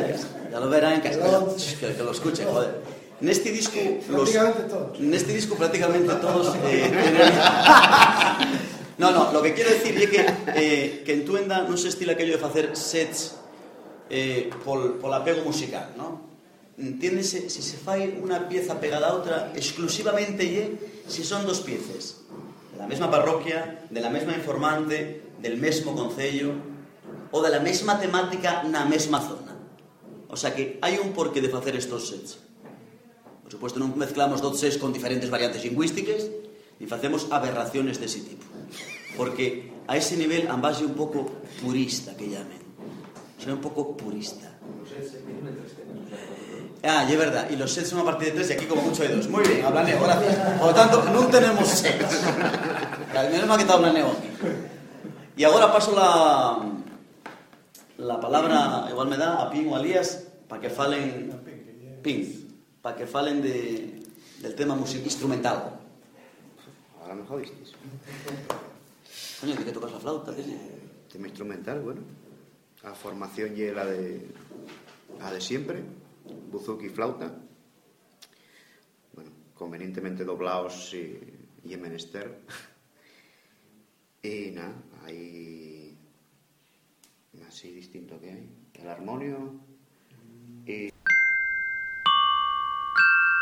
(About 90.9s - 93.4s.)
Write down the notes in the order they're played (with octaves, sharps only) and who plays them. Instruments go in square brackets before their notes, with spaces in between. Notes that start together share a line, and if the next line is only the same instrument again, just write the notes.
[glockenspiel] G6 C7
C#6 D6 F#7
F6 G6 E7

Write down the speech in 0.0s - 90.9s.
en casa. Ya lo en casa. Que, que lo escuchen, joder. Neste disco los, todos. Neste disco prácticamente todos eh, No, no, lo que quiero decir é que eh, que en Tuenda non se estila aquello de facer sets eh, pol, pol apego musical, ¿no? Entiéndese, si se fai unha pieza pegada a outra, exclusivamente lle si son dos piezas de la mesma parroquia, de la mesma informante, del mesmo concello ou de la mesma temática na mesma zona. O sea que hai un porqué de facer estos sets. Por supuesto, non mezclamos doces con diferentes variantes lingüísticas, ni facemos aberraciones dese tipo. Porque a ese nivel ambas un pouco purista, que llamen. Soy un pouco purista. Ah, y es verdad. Y los sets son a partir de tres y aquí como mucho de dos. Muy bien, habla Neo, gracias. Por lo tanto, non tenemos sets. Menos mal que está Neo aquí. Y ahora paso la, la palabra, igual me da, a Pin o a Lías, para que falen... Pin para que falen de, del tema music instrumental. Ahora me jodistes. Coño, que tocas la flauta? ¿qué Tema instrumental, bueno. A formación y la de, la de siempre, buzuki y flauta. Bueno, convenientemente doblados y, y en menester. Y nada, hay así distinto que hay. El armonio y